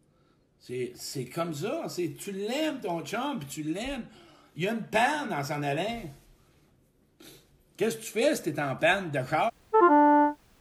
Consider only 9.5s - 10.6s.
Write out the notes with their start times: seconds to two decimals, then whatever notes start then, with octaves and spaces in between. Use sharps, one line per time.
9.73 A4
9.81 F4
9.89 D4